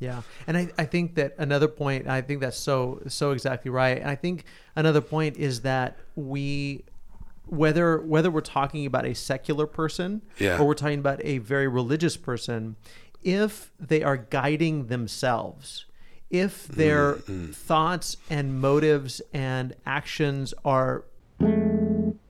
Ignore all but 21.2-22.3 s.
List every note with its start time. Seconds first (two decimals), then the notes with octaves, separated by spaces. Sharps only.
21.40 F2 G#3 A3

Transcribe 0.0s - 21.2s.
Yeah, and I, I think that another point, I think that's so so exactly right. And I think another point is that we, whether whether we're talking about a secular person Yeah. or we're talking about a very religious person, if they are guiding themselves, if their mm, mm. thoughts and motives and actions are